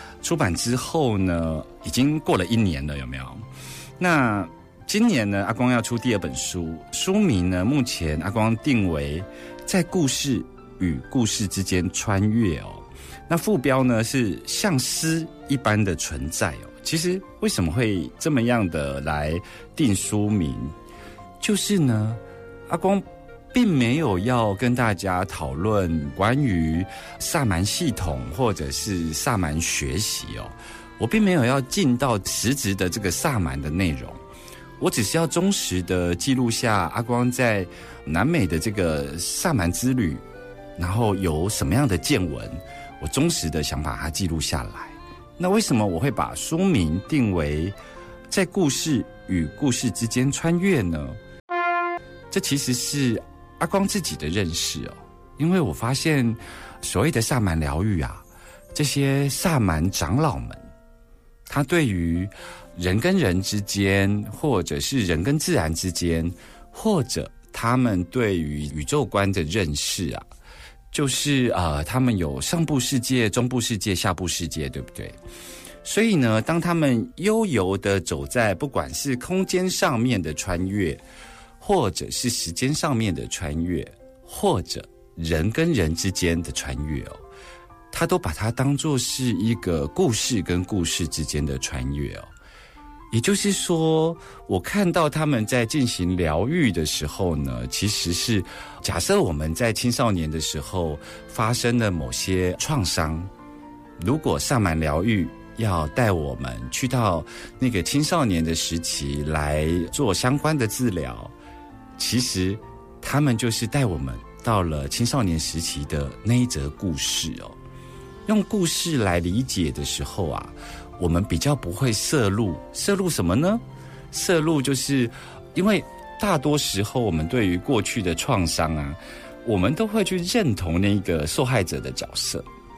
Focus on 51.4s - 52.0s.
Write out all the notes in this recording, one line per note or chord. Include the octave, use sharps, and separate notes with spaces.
F4